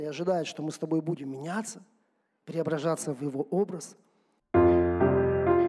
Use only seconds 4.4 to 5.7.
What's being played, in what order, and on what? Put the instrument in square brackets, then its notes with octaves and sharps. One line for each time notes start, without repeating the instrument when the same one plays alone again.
[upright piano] F2 F4
C3 G3 G4
F4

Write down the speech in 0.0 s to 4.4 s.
и ожидает, что мы с тобой будем меняться, преображаться в Его образ.